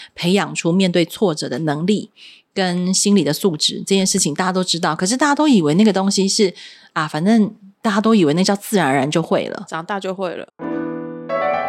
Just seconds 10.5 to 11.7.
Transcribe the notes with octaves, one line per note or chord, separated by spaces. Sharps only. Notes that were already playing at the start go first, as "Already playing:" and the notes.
E3 B3 D4
C#5 E5
D5 F#5
E5 G5